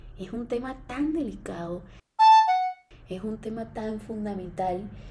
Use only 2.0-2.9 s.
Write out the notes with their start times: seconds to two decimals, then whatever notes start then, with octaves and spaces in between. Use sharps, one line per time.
2.19 A5
2.47 F#5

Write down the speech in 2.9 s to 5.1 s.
es un tema tan fundamental